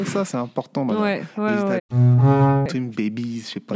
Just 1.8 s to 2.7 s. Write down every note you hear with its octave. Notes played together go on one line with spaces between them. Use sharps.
B2
C#3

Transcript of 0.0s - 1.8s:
ça, c'est important, madame. ouais, ouais, les ouais.